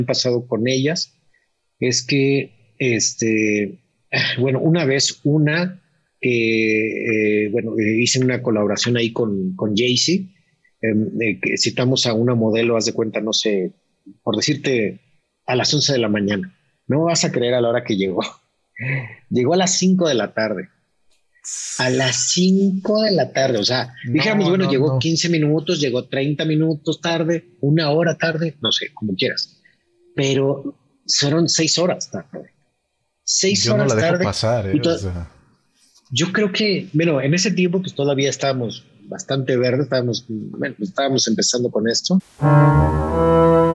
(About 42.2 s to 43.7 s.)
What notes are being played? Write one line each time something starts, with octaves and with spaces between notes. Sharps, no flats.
D3 D#3
D#2
E3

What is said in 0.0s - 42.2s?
pasado con ellas es que, este, bueno, una vez una que, bueno, hice una colaboración ahí con, con Jaycee, em, que citamos a una modelo, haz de cuenta, no sé, por decirte, a las 11 de la mañana. No vas a creer a la hora que llegó. Llegó a las 5 de la tarde. A las 5 de la tarde. O sea, dijéramos, bueno, llegó 15 minutos, llegó 30 minutos tarde, una hora tarde, no sé, como quieras. Pero fueron 6 horas tarde. 6 horas tarde. Pasar, eh, Yo creo que, bueno, en ese tiempo, pues todavía estábamos bastante verde, estábamos, bueno, estábamos empezando con esto.